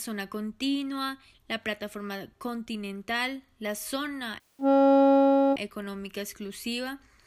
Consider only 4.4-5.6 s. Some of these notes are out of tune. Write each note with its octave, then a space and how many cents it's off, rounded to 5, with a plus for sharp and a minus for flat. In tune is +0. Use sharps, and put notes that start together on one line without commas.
C#4 -20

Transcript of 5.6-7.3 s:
económica exclusiva,